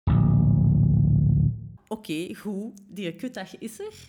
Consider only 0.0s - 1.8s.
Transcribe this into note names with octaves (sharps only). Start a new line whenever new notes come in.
D1 A#1